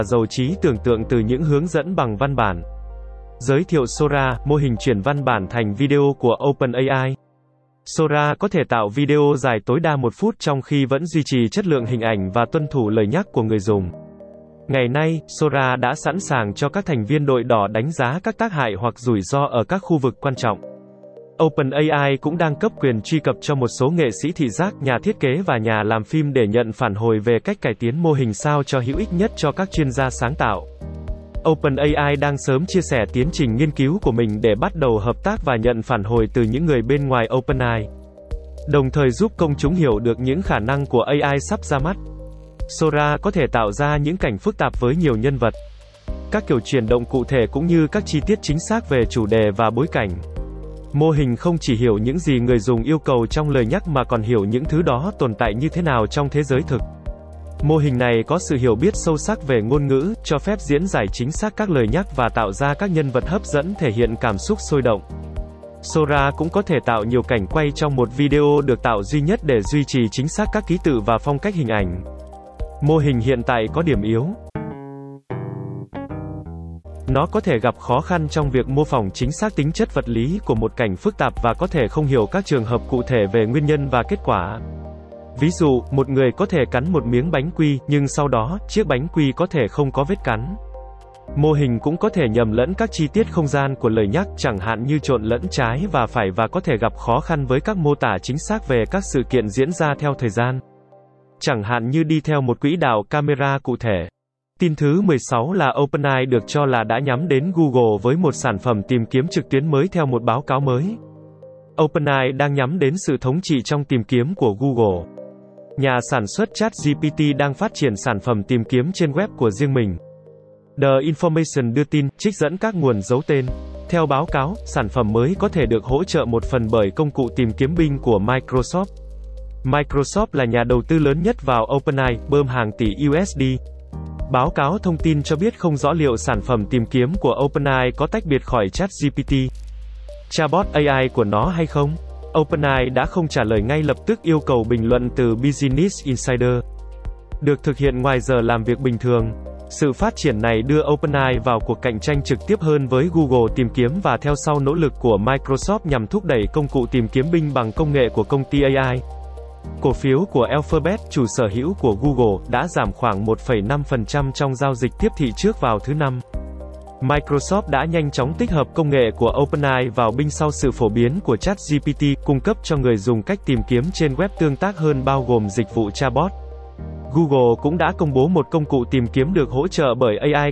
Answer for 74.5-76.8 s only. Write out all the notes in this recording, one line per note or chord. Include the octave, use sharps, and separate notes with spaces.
F#1 D#3 A3
C#3
G2 B2 D3 E3
F#1 A2 C#4
C2 G2 D#3
E2